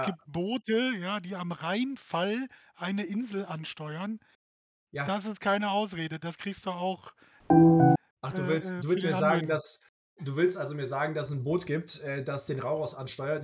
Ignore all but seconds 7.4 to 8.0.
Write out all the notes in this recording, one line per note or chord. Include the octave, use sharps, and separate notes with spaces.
E3 G5
C#3 F#5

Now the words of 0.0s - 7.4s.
Es gibt Boote, ja, die am Rheinfall eine Insel ansteuern. Ja. Das ist keine Ausrede. Das kriegst du auch.